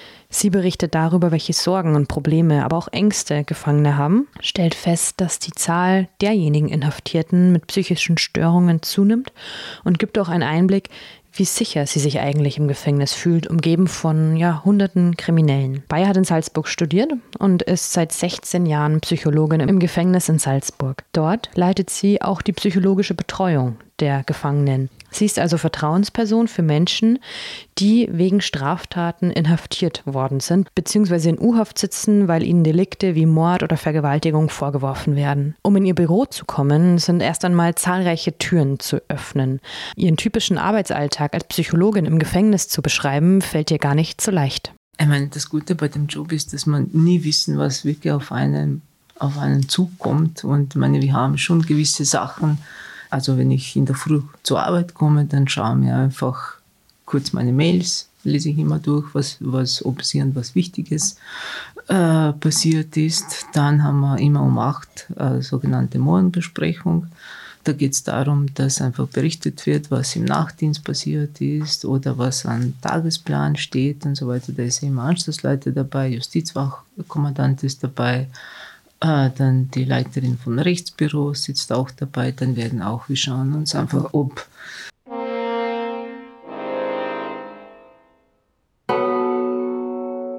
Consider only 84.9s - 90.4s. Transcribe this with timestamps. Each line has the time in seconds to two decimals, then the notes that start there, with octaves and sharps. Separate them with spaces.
85.08 A#3 C4
86.45 G2 D#3 G#3 C4 E4 C5
88.89 F#3 B3 A4 A5